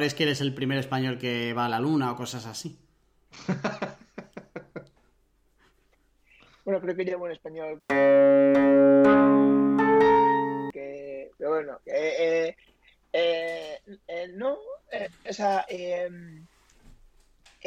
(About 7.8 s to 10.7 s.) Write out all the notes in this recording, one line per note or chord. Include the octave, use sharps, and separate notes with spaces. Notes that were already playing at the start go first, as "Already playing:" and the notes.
C#3
C#3
G#3
A4
A#5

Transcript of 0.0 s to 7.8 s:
es que eres el primer español que va a la luna o cosas así. bueno, creo que llevo un español